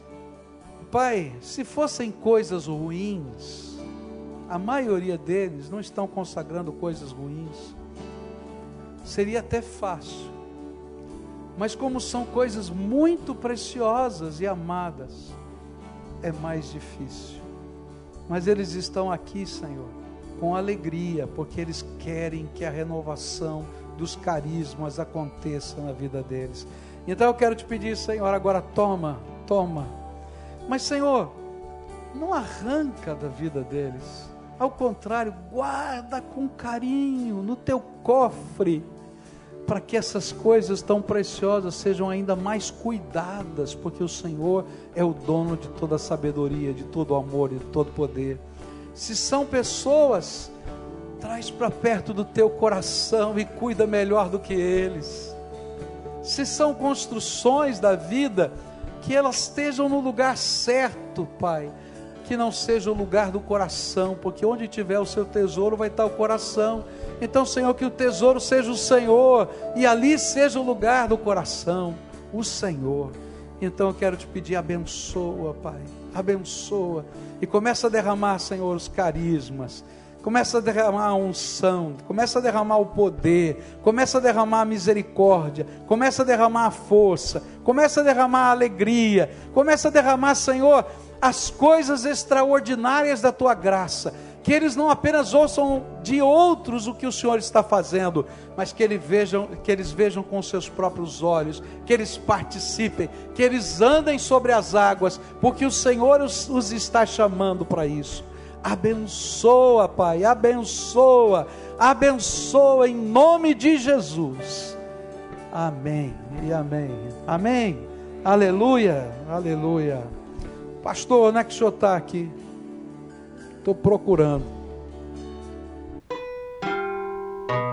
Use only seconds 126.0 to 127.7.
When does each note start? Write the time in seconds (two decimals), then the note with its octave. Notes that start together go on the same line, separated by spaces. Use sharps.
126.10 B4
126.62 G3 F4
127.49 B2